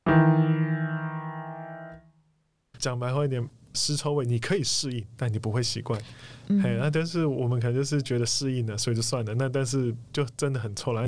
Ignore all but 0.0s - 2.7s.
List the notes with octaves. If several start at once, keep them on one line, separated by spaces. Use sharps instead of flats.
D#3 E3